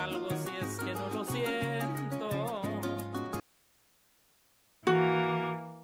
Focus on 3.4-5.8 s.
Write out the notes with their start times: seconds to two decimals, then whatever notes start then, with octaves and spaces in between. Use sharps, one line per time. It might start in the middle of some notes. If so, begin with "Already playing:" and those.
4.87 E3 A#3 F#4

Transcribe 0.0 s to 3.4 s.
algo si es que no lo siento.